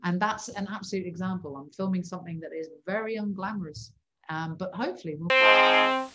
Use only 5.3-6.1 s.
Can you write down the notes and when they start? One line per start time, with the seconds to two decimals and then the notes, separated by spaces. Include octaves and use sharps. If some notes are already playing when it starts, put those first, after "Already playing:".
Already playing: C4
5.41 G#2 F3 G#3